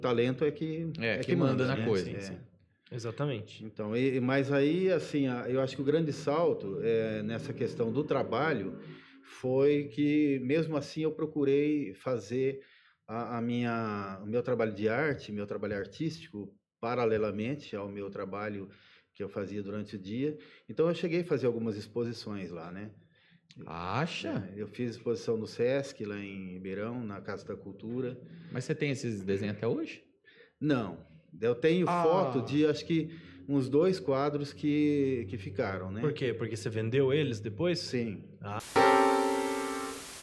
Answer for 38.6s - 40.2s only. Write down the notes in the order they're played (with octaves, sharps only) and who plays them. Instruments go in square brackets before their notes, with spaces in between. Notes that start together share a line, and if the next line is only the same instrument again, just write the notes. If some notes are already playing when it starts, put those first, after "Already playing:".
[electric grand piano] C4 C#4 G4 A4 A#4